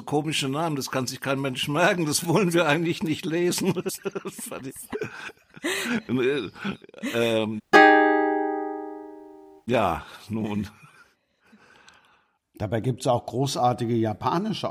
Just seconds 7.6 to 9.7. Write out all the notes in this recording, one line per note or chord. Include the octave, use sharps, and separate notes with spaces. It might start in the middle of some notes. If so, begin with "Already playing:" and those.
D#4 G4 G#4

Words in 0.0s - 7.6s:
komische Namen, das kann sich kein Mensch merken, das wollen wir eigentlich nicht lesen. ähm,